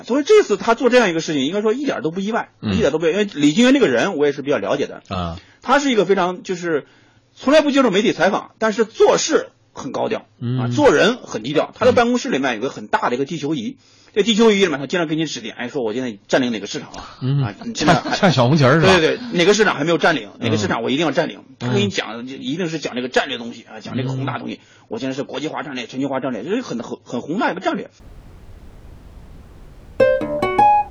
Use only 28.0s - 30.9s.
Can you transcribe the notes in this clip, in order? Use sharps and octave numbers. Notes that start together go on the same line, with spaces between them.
C5
D2
F#4
G#5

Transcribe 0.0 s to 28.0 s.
所以这次他做这样一个事情，应该说一点都不意外，一点都不意外。因为李金元这个人，我也是比较了解的啊。他是一个非常就是从来不接受媒体采访，但是做事很高调啊，做人很低调。他的办公室里面有个很大的一个地球仪。这地球仪里面，他经常给你指点，哎，说我现在占领哪个市场了？啊，你，现在看小红旗儿是吧？对对对，哪个市场还没有占领？哪个市场我一定要占领？他给你讲，一定是讲这个战略东西啊，讲这个宏大东西。我现在是国际化战略、全球化战略，这是很很很宏大一个战略。